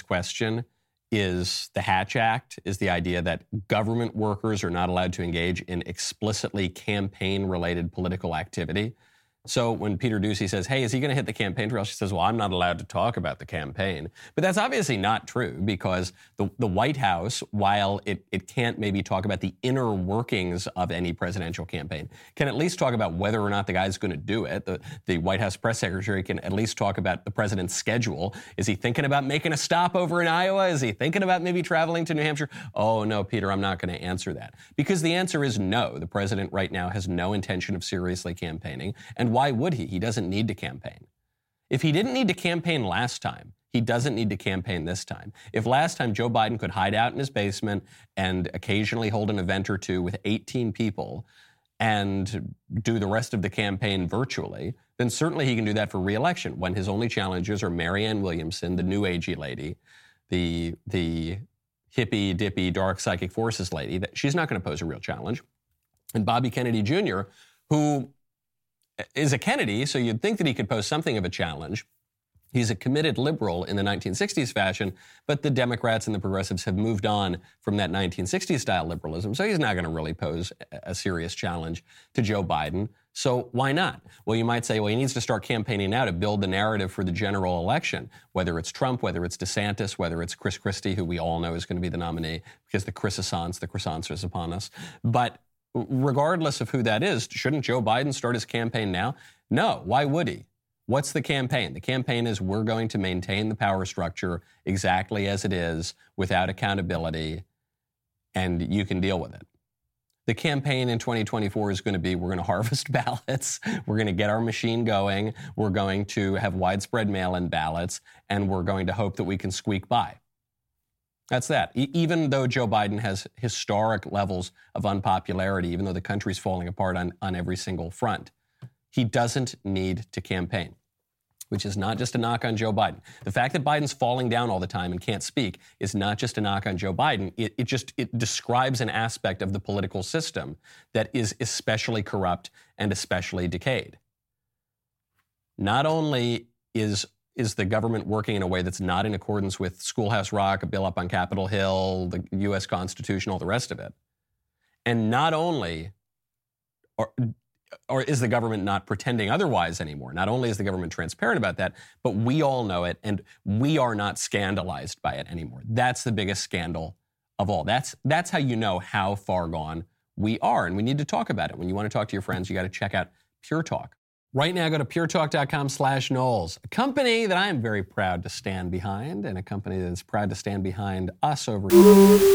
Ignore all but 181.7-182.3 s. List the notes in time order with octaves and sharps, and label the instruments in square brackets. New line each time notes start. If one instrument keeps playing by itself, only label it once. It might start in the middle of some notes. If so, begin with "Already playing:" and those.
[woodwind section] G3 [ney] F4
[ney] G#4
G4
G#4
G4